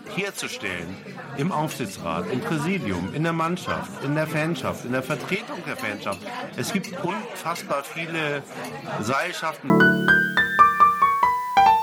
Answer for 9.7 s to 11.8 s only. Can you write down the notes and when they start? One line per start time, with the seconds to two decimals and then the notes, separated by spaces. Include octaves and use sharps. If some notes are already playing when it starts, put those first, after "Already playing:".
Already playing: D3 F#3 A3 E4
9.80 F#6
10.08 G6
10.37 A6
10.59 D6
10.80 D6
11.02 C#6
11.23 B5
11.57 G5
11.66 A5